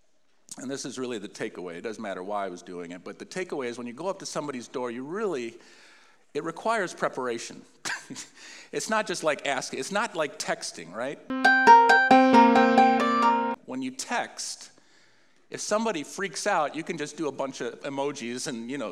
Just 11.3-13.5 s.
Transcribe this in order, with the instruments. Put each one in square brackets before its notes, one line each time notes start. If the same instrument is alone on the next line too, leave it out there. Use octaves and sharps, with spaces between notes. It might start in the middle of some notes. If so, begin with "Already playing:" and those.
Already playing: [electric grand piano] C4
[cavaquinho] G5
A#4
G5
[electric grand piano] C4 [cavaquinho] G5
[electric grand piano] A#3 [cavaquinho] A#4
[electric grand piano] C4 [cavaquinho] G5
[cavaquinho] G5
D5
A#4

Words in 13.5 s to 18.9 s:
When you text, if somebody freaks out, you can just do a bunch of emojis and you know,